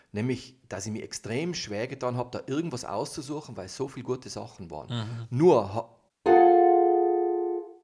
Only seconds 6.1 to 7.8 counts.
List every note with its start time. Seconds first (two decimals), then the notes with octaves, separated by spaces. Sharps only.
6.26 F4 G#4 A4 F#5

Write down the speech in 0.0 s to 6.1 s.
Nämlich, dass ich mir extrem schwer getan habe, da irgendwas auszusuchen, weil so viele gute Sachen waren. Mhm. Nur